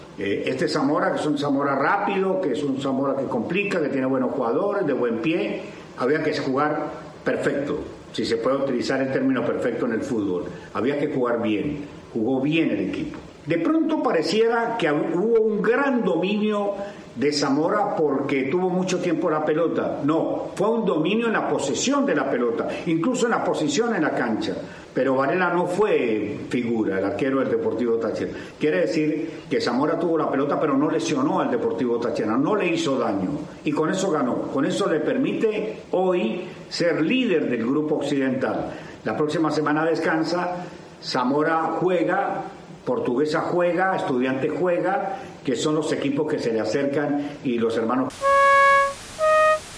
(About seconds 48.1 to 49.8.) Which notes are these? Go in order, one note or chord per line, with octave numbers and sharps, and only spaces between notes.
C#5
D#5